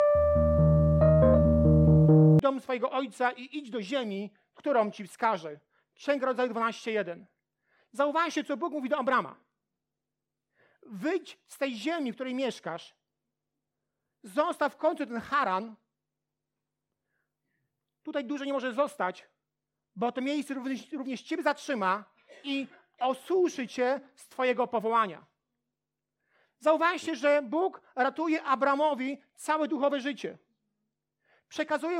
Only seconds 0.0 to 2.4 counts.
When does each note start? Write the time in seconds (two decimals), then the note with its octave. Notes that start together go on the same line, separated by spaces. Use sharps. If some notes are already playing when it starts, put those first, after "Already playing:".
Already playing: D5
0.15 D#2
0.36 D#2
0.58 D#3
0.79 D#2
1.01 D#3 D#5
1.22 D#2 C5
1.34 D5
1.44 D#2
1.65 D#3
1.88 D#3
2.08 D#3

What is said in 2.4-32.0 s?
dom swojego ojca i idź do ziemi, którą ci wskażę. Księga Rodzaju 12:1. Zauważcie, co Bóg mówi do Abrama. Wyjdź z tej ziemi, w której mieszkasz. Zostaw w końcu ten haran. Tutaj dużo nie może zostać, bo to miejsce również, również ciebie zatrzyma i osuszy cię z twojego powołania. Zauważcie, że Bóg ratuje Abramowi całe duchowe życie. Przekazuje